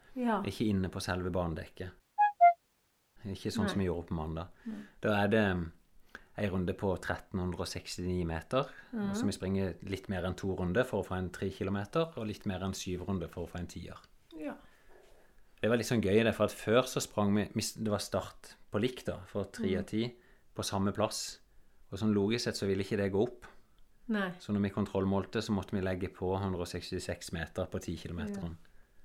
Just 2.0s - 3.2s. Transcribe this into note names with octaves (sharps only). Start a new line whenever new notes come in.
G#5
F5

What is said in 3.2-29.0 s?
Ikke sånn som vi gjorde på mandag. Da er det um, ei runde på 1369 meter. Mm. Så vi springer litt mer enn to runder for å få en tre kilometer, og litt mer enn syv runder for å få en tier. ja. Det var litt sånn gøy, for at før så sprang vi Det var start på likt, da, for tre Mhm. av ti, på samme plass. Og sånn logisk sett så ville ikke det gå opp. Nei. Så når vi kontrollmålte, så måtte vi legge på 166 meter på 10 km.